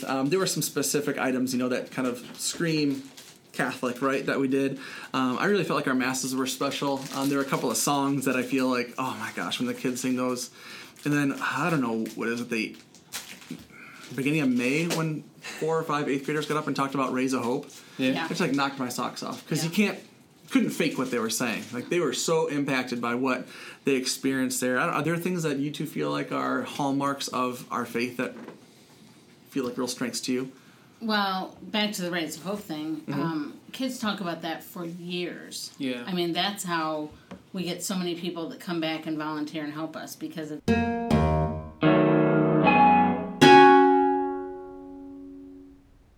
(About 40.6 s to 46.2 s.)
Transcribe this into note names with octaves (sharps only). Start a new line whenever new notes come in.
A#3
D#2
D#3 F#3 A3
F#2 G#3 B3 G#5
C#4 F#4 G#5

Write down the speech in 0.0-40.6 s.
Um, there were some specific items, you know, that kind of scream Catholic, right? That we did. Um, I really felt like our masses were special. Um, there were a couple of songs that I feel like, oh my gosh, when the kids sing those, and then I don't know what is it they beginning of May when four or five eighth graders got up and talked about Rays of Hope. Yeah. Yeah. It just like knocked my socks off because you can't couldn't fake what they were saying. Like they were so impacted by what they experienced there. I don't- Are there things that you two feel like are hallmarks of our faith that feel like real strengths to you? Well, back to the Rays of Hope thing. Um, kids talk about that for years. Yeah. I mean, that's how we get so many people that come back and volunteer and help us because of